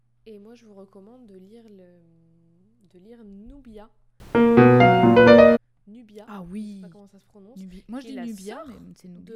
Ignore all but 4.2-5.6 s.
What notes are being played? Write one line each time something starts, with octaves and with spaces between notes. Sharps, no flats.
A#3
B2
F#3 F5
A#2
B4
A#3 D5
D#5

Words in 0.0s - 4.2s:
Et moi, je vous recommande de lire le, de lire Nubia,